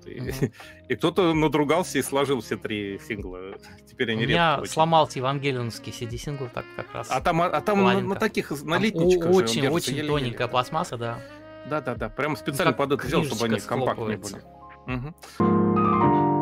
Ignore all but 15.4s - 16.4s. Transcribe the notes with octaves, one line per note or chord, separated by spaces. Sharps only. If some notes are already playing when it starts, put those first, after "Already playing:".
Already playing: G#2 F3 A#3 C6
D#6
D6
C6
D3 G3 D4 F4 A#5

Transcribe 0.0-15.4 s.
И, uh-huh. и кто-то надругался и сложил все три сингла. Теперь они У меня сломался евангелионский CD-сингл так как раз. А там, а там на, на таких налитничках Очень, же, очень тоненькая пластмасса, да. Да-да-да, прям специально ну, под это сделал, чтобы они компактнее были. Угу.